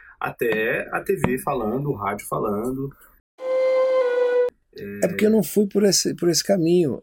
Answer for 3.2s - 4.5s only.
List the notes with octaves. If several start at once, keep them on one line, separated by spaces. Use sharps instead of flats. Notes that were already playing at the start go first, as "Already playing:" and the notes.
C5
B4